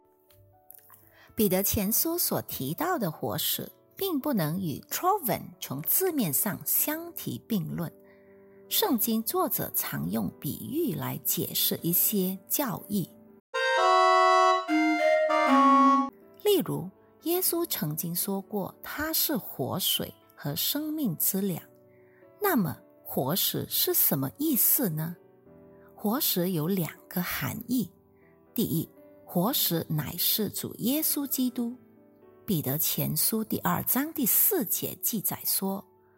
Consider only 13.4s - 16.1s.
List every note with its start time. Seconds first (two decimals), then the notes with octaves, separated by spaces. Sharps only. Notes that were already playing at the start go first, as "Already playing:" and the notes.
13.54 A#4 C5 A#5
13.78 F#4 E5 B5
14.68 D#4 F5
14.99 D#5
15.29 D#4 D5 F5
15.47 C4 C#4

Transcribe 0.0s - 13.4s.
彼得前书所提到的活石，并不能与 Trovan 从字面上相提并论。圣经作者常用比喻来解释一些教义，